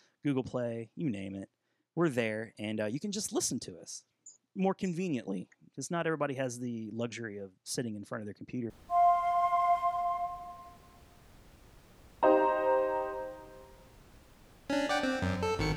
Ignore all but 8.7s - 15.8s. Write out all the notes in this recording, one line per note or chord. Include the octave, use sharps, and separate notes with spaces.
F5 C6
D#4 G4 C5 A#5
C#4 D4
D5 F#5 G5
C4
F#2
A4
G#1 D#3 C#7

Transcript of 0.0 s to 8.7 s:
Google Play, you name it. We're there, and uh, you can just listen to us more conveniently because not everybody has the luxury of sitting in front of their computer